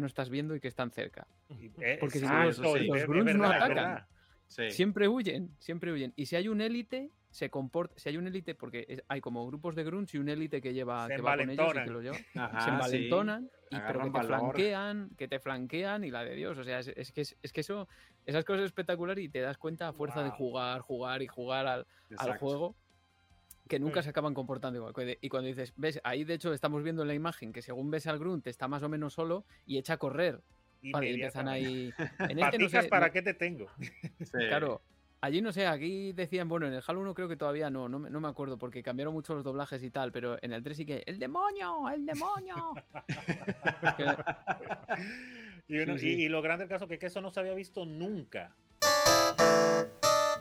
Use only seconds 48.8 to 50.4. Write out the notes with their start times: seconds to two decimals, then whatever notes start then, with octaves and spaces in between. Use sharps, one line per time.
48.82 C#4 D4 D5
49.06 E4 G#4 A4 C5 D5 F5
49.39 D3 E3 A3
50.03 D4 A4 D#5